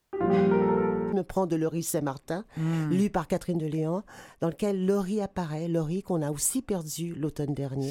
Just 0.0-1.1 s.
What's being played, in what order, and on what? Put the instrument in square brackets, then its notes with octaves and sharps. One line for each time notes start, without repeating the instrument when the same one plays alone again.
[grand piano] G4
[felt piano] A#1 A#2 G3 [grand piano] F4
[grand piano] G4
A#4
A4
A#4
A4